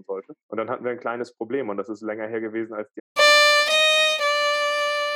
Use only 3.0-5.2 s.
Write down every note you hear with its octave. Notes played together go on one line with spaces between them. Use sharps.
D5
D#5
D5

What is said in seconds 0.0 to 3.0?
sollte. Und dann hatten wir ein kleines Problem und das ist länger her gewesen als die